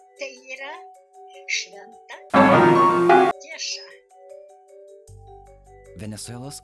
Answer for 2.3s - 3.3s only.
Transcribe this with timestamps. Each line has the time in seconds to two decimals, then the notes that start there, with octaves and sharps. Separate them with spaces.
2.34 A1 G#2 G3 C#5 A5
2.51 B2 D#3 F3 A#4
2.75 C#6
2.89 F3
3.09 F#4 G4 F5 G#5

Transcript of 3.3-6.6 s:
tiesa. Venezuelos